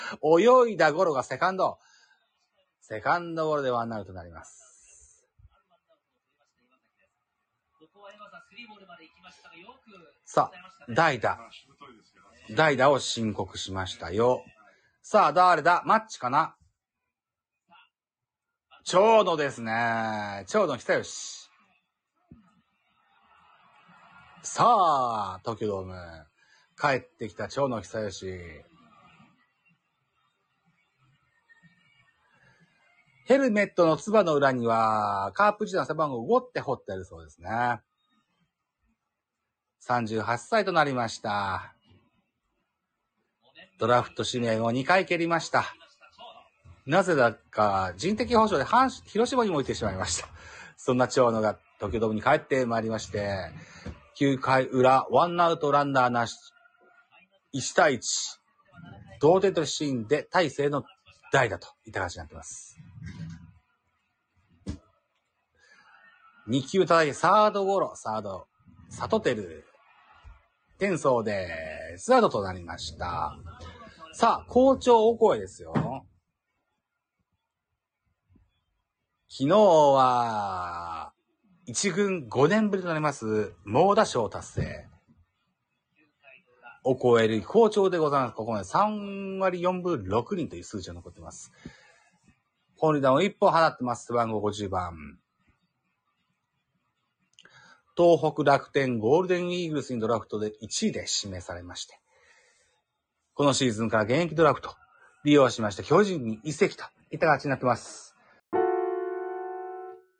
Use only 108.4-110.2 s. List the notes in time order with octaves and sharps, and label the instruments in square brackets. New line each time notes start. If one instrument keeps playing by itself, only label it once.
[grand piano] F4 F#4 A4 F#5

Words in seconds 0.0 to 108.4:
泳いだゴロがセカンド。セカンドゴロでワンアウトになります。ここは山さん、スリーボールまで行きましたが、よくさ抑えましたね代打。代打を申告しましたよ。さあ、誰だ？マッチかな？長野ですね。長野久吉。さあ、東京ドーム。帰ってきた長野久吉。ヘルメットのつばの裏には、カープ時代の背番号5って彫ってあるそうですね。38歳となりました。ドラフト指名を2回蹴りました。なぜだか、人的保障で阪広島にも置いてしまいました。そんな長野が東京ドームに帰ってまいりまして、9回裏、ワンアウトランナーなし、1対1、同点というシーンで大勢の代打といった形になっています。2球叩いて、サードゴロ、サード、サトテル、転送で、スアウトとなりました。さあ、好調お声ですよ。昨日は、一軍5年ぶりとなります、猛打賞達成。お声より好調でございます。ここまで3割4分6厘という数字が残っています。本塁打を1本放ってます。背番号50番。東北楽天ゴールデンイーグルスにドラフトで1位で指名されまして、このシーズンから現役ドラフト利用しまして巨人に移籍といった形になってます。